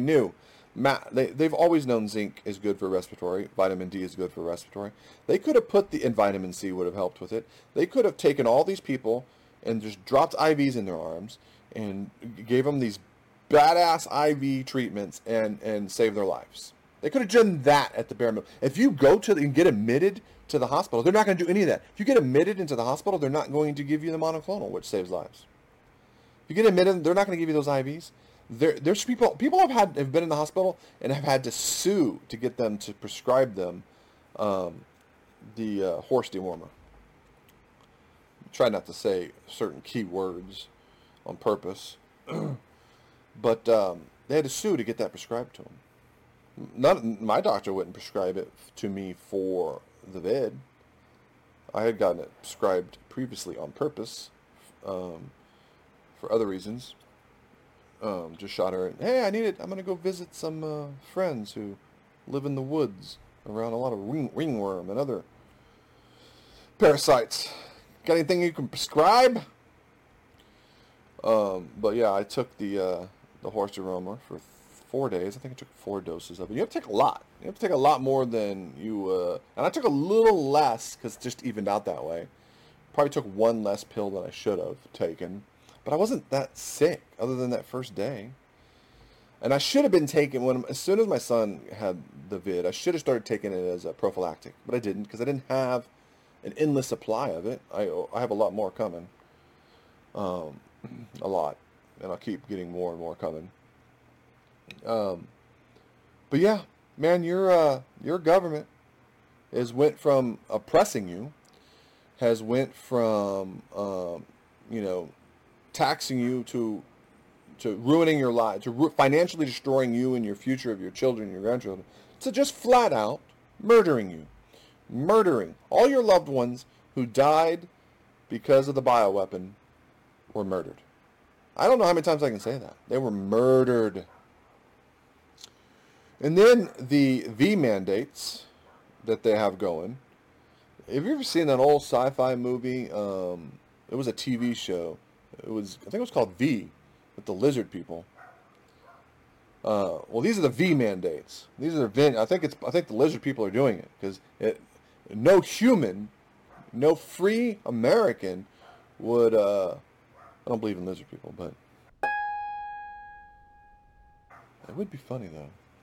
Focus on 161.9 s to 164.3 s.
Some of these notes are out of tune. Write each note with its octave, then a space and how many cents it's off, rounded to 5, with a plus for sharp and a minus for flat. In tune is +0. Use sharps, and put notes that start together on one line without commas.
G#5 -10